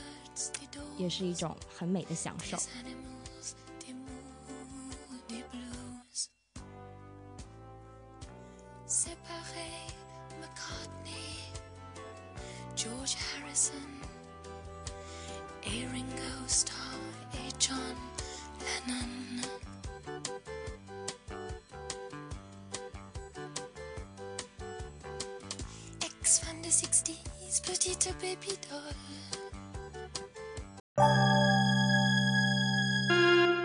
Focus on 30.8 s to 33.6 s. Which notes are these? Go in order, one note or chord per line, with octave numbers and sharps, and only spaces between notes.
C2 D5 G5 A5 G#6
F4